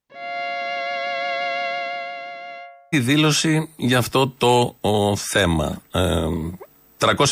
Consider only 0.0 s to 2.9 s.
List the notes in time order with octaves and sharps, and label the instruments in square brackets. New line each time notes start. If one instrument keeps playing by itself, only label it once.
[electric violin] C#5 F5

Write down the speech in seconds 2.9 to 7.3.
η δήλωση για αυτό το ο, θέμα. Ε, 300